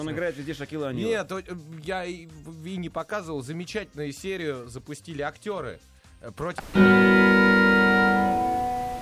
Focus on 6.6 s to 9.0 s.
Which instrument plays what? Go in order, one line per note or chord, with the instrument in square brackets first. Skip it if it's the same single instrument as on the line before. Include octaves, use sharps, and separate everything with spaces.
[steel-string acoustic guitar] F#2 A2 [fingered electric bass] G3 [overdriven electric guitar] B3 [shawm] A#4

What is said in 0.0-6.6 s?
он снял. играет везде Шакила Анила. Нет, я и, не показывал. Замечательную серию запустили актеры против,